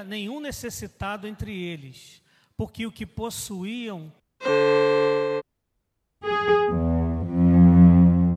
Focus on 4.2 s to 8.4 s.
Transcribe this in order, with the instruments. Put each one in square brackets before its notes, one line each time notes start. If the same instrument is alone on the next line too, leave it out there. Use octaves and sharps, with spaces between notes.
[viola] D3 C5
[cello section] G#4
E2
F2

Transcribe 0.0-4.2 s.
nenhum necessitado entre eles, porque o que possuíam,